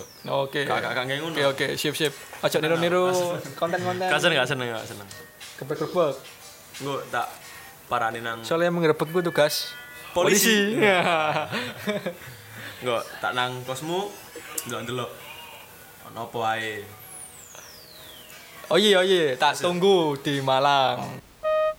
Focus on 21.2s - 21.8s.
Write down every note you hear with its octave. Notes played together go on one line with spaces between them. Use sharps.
D#5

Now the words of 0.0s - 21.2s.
kok. Oke. Gak gak gak nggak ngono. Oke oke, sip sip. Aja niru-niru konten-konten. Gak seneng gak seneng gak seneng. Gebek-gebek. Gue tak parani nang Soalnya menggerebek gue tugas Polisi. Polisi. Gue tak nang kosmu. Delok-delok. Ono apa ae. oh iya oh iya, tak tunggu di Malang.